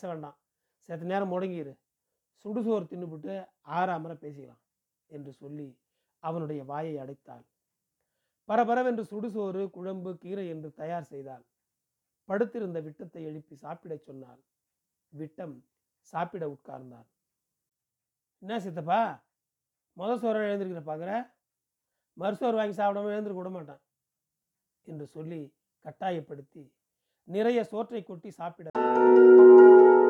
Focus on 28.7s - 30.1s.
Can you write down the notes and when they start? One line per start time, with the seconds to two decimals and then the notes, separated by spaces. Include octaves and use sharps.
28.75 B2 A4
28.95 A#4
29.06 B2
29.16 A#4
29.38 G#3
29.58 A#4
29.68 B3
29.79 A4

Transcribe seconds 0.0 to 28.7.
வேண்டாம். சேர்த்த நேரம் முடங்கிரு. சுடுசோறு தின்னுபிட்டு ஆறாமரை பேசிக்கலாம் என்று சொல்லி அவனுடைய வாயை அடைத்தாள். பரபரவென்று சுடுசோறு குழம்பு கீரை என்று தயார் செய்தாள். படுத்திருந்த விட்டத்தை எழுப்பி சாப்பிடச் சொன்னாள். விட்டம் சாப்பிட உட்கார்ந்தான். என்ன சித்தப்பா? முத சோறு எழுந்திருக்கிற பார்க்குற? மறுசோறு வாங்கி சாப்பிடாம எழுந்திருக்க விட மாட்டான் என்று சொல்லி கட்டாயப்படுத்தி நிறைய சோற்றை கொட்டி சாப்பிட